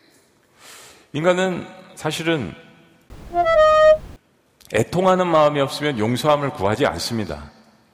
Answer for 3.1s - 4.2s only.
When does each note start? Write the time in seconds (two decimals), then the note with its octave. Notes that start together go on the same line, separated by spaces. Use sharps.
3.33 F4
3.44 E5
3.55 D#5